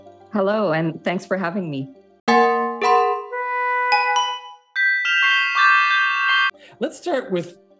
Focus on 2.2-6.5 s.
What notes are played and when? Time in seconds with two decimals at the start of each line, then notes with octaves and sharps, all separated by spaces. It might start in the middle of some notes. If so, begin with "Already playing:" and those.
2.28 A#3 A#4 F#5 G#5 C6 A6
2.82 G#4 A#4 F#5 B5 C6
3.32 B4
3.92 G#5
4.16 B5
4.76 G6 B6
5.05 F6 E7 F7
5.22 C#6 C7 E7 G7
5.55 C#6 D6 G6 A6
5.91 G6
6.28 C#6 C7 G7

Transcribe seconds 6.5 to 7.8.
Let's start with